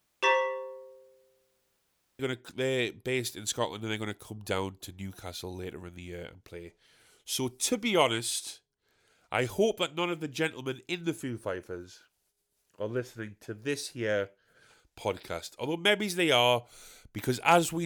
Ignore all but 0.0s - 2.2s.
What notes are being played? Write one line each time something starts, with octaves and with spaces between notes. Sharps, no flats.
G4 C5 A#5 C#6 A6 B6